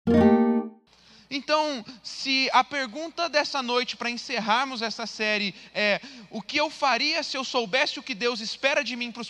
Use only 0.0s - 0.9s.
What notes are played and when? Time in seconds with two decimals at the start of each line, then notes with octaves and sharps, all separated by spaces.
0.07 A#3
0.10 F4
0.14 D#4
0.17 A3
0.20 G4